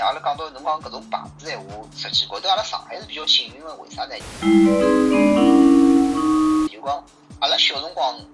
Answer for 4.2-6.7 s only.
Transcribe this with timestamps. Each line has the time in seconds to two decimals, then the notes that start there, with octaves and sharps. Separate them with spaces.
4.42 G3 G#3 E4
4.65 B4 D5 C6
4.80 C4 D#4 G#4 C6
5.11 G#3 B3 D4 D5
5.36 C#4 D4 E4 A#4 F#5
6.15 D#4 C#6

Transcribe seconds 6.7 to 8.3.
就讲阿拉小辰光